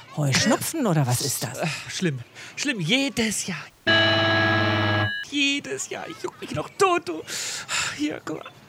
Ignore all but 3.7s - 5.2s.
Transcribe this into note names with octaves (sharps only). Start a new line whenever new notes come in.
G#2 E4 G#6 A6 F#7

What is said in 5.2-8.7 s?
Jedes Jahr. Ich juck mich noch tot, du. Hier, guck mal.